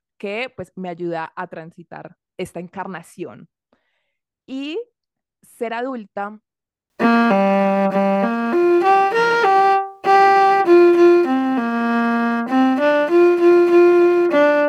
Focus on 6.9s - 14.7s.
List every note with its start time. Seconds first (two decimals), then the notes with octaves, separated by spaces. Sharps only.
7.01 A#3
7.30 G3
7.92 G3
8.22 A#3
8.52 F4
8.83 G4
9.14 A#4
9.44 G4
10.05 G4
10.67 F4
10.97 F4
11.27 C4
11.57 A#3
12.48 C4
12.80 D4
13.10 F4
13.40 F4
13.71 F4
14.32 D4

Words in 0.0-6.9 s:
que pues me ayuda a transitar esta encarnación. Y ser adulta,